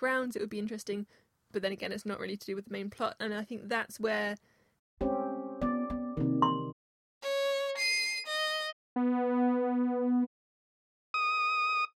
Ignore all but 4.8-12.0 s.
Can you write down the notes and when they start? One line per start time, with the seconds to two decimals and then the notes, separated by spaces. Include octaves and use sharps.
5.01 G#3 A3 C4 C#4 G4
5.61 B3 F4 D5
5.90 B3
6.17 C3 D#3 A#3 C4
6.42 C6
7.23 C#5
7.78 C7 D#7
8.27 D#5
8.96 B3
11.14 D#6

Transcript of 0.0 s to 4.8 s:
grounds, it would be interesting, but then again, it's not really to do with the main plot. And I think that's where